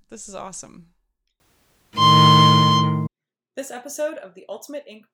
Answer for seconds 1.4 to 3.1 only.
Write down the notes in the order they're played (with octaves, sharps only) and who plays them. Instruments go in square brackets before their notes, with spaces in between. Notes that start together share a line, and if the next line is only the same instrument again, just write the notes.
[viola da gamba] A2 D#3 [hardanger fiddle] C6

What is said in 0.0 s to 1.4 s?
This is awesome.